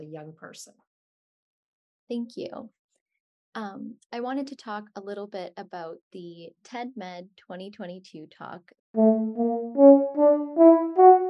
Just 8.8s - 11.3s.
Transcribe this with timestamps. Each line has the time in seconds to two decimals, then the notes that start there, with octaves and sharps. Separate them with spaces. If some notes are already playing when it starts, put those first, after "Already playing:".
8.97 A3
9.37 A#3
9.77 C#4
10.17 D4
10.57 E4
10.97 F#4